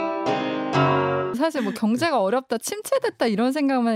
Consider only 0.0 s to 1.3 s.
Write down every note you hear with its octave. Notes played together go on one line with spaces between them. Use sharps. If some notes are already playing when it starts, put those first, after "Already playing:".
Already playing: G3 E4
C3 D#3 G#3 C4
F#2 C#3 F#3 A#3